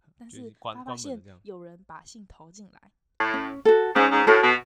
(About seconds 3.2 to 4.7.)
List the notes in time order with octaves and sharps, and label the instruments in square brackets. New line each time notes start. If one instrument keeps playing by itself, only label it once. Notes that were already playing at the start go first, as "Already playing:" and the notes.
Already playing: [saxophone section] A2
[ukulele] C#4
F#4 A4
[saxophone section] G#2 [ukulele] C#4
[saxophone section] G#2
[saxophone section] A2 [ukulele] F#4 A4
[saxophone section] B2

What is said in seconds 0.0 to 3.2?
但是他发现有人把信投进来，